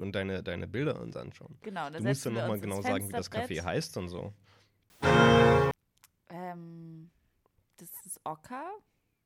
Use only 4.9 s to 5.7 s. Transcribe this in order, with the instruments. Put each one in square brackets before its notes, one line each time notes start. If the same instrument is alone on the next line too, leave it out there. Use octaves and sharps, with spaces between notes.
[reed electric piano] E2 F6 [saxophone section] A#2 [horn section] C#3 [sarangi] C5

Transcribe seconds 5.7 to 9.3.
Ähm, das ist Ocker.